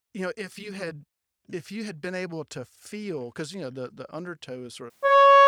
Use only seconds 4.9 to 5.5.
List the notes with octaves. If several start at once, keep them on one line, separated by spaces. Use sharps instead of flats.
C#5